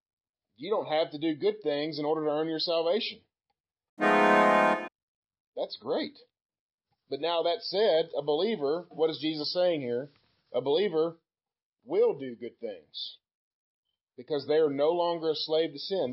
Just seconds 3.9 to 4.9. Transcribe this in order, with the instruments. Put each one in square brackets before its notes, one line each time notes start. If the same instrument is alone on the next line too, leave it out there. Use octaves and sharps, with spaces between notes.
[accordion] F3 G#3 A3 B3 D#4 F4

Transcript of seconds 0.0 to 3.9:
you don't have to do good things in order to earn your salvation.